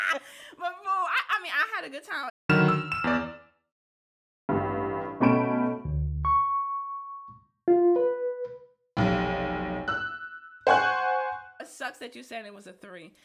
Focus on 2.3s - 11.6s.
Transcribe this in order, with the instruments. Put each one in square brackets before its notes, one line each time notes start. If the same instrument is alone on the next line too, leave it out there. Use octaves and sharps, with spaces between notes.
[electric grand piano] D3 D#3 F#3 B5 F6 E7
E6
E7
E2 D5
[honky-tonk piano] A1 G2
B2 A3 C#4 B5 D7 E7
[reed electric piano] D2
C#6
F4
B4
[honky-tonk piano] F1 B1
E6 F#6
C5 F#5 G#5 C#6 F#6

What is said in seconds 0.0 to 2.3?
boo, I, I mean, I had a good time.